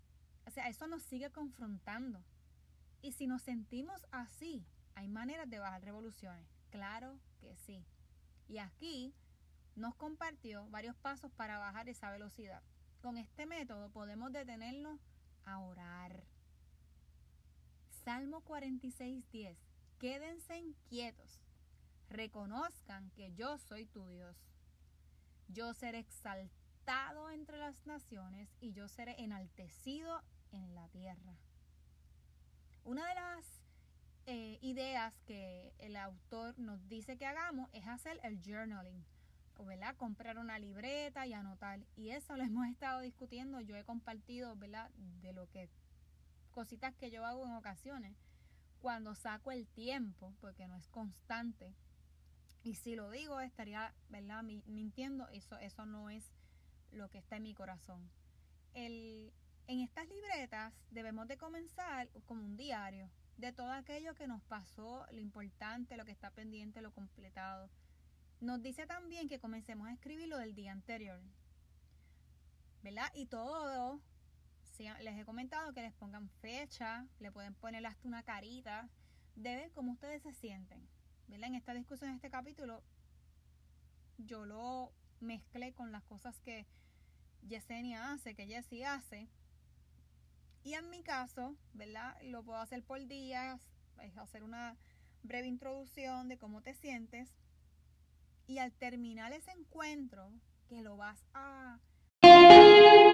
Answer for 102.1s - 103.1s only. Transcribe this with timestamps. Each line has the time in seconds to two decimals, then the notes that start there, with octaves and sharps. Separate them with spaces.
102.24 F4
102.50 G#4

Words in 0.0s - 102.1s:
O sea, eso nos sigue confrontando. Y si nos sentimos así, ¿hay maneras de bajar revoluciones? Claro que sí. Y aquí nos compartió varios pasos para bajar esa velocidad. Con este método podemos detenernos a orar. Salmo 46.10. Quédense inquietos. Reconozcan que yo soy tu Dios. Yo seré exaltado entre las naciones y yo seré enaltecido en la tierra. Una de las eh, ideas que el autor nos dice que hagamos es hacer el journaling ¿verdad? Comprar una libreta y anotar. Y eso lo hemos estado discutiendo. Yo he compartido, ¿verdad? De lo que, cositas que yo hago en ocasiones. Cuando saco el tiempo, porque no es constante. Y si lo digo, estaría, ¿verdad? Mintiendo. Eso, eso no es lo que está en mi corazón. El, en estas libretas debemos de comenzar como un diario de todo aquello que nos pasó, lo importante, lo que está pendiente, lo completado nos dice también que comencemos a escribir lo del día anterior. ¿Verdad? Y todo, les he comentado que les pongan fecha, le pueden poner hasta una carita, de ver cómo ustedes se sienten. ¿Verdad? En esta discusión, en este capítulo, yo lo mezclé con las cosas que Yesenia hace, que Jessie hace. Y en mi caso, ¿verdad? Lo puedo hacer por días, hacer una breve introducción de cómo te sientes y al terminar ese encuentro, que lo vas a,